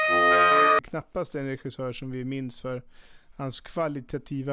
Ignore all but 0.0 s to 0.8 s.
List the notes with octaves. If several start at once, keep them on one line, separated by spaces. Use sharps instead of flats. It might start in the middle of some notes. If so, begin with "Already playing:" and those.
Already playing: D#5
F2
F3
D3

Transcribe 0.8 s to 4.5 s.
knappast är en regissör som vi minns för hans kvalitativa